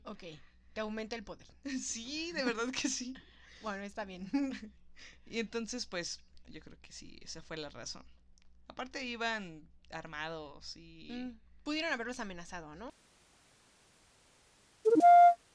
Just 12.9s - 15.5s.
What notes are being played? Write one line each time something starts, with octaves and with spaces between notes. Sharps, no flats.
A4
A#4
D#4
F5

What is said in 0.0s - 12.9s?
Ok, te aumenta el poder. Sí, de verdad que sí. Bueno, está bien. Y entonces, pues, yo creo que sí, esa fue la razón. Aparte iban armados y... Mm, Pudieron haberlos amenazado, ¿no?